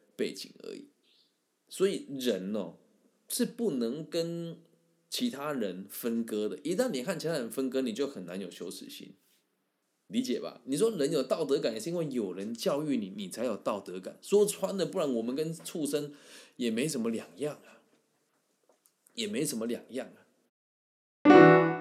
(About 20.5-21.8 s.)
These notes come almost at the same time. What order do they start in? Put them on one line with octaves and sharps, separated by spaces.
D4 F#4 E3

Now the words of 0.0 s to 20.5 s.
背景而已。所以人哦，是不能跟。其他人分割的，一旦你和其他人分割，你就很难有羞耻心，理解吧？你说人有道德感，也是因为有人教育你，你才有道德感。说穿了，不然我们跟畜生也没什么两样啊，也没什么两样啊。